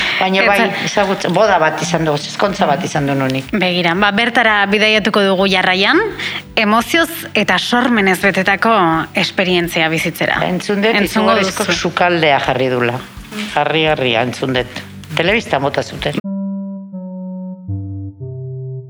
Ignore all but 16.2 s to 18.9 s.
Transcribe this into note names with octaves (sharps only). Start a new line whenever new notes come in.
G3
F#3
G2
C3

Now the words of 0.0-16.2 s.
Baina bai, ezagutzen, boda bat izan dugu, eskontza bat izan du nunik. Begira, ba, bertara bidaiatuko dugu jarraian, emozioz eta sormenez betetako esperientzia bizitzera. Entzun dut, izan sukaldea jarri dula. Jarri, jarri, entzun dut telebista mota zuten.